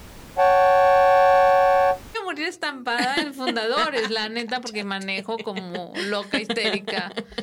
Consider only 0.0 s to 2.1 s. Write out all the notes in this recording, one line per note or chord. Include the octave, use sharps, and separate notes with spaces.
C#5 F#5 G5 A5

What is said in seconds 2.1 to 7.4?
a morir estampada en fundadores, la neta, porque manejo como loca histérica.